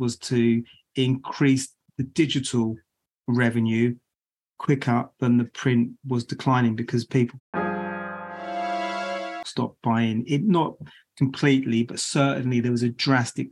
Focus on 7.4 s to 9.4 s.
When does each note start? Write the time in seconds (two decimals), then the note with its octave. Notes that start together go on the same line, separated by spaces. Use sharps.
7.54 G2 F3 G#4
8.26 E4 C#5 F5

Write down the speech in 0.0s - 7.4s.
was to increase the digital revenue quicker than the print was declining because people